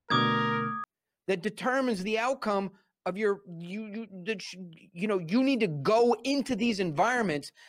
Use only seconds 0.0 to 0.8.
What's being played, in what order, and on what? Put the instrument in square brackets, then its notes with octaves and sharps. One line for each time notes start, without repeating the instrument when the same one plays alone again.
[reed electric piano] B2 D3 A3 [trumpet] A#4 [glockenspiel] D6 D#6 G#6